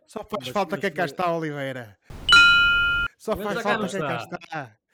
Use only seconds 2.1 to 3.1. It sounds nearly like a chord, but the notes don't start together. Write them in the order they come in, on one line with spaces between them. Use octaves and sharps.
F#7 F6 D#7